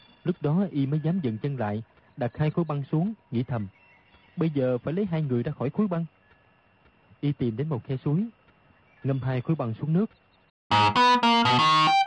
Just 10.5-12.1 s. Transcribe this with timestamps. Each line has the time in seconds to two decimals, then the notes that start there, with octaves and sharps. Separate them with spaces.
10.71 G#2
10.96 B3
11.23 A#3
11.45 B2
11.59 D#3
11.87 G5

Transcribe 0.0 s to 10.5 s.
Lúc đó y mới dám dừng chân lại, đặt hai khối băng xuống, nghĩ thầm. Bây giờ phải lấy hai người ra khỏi khối băng. Y tìm đến một khe suối, ngâm hai khối băng xuống nước.